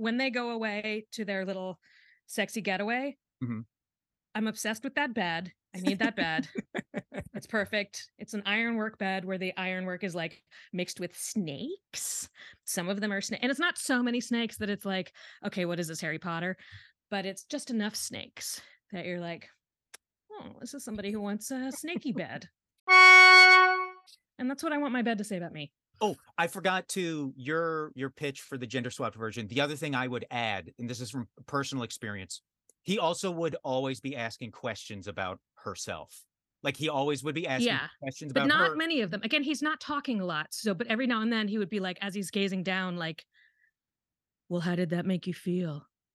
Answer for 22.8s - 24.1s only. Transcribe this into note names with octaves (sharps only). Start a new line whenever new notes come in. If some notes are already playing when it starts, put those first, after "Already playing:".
F#4 C#6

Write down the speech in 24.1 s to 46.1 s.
and that's what I want my bed to say about me. Oh, I forgot to your your pitch for the gender swapped version. The other thing I would add, and this is from personal experience, he also would always be asking questions about herself. Like he always would be asking Yeah, questions but about not her. many of them. Again, he's not talking a lot. So, but every now and then he would be like, as he's gazing down, like, well, how did that make you feel?